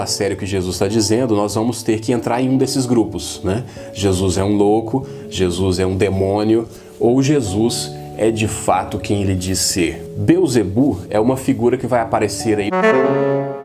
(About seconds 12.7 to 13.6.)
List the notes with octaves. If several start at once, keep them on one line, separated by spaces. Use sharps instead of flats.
F#3
A3
C3
C#3